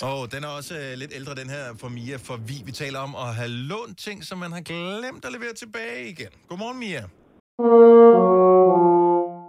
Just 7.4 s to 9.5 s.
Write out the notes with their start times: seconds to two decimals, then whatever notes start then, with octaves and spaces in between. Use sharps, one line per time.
7.59 A#3
8.13 F#3
8.66 F3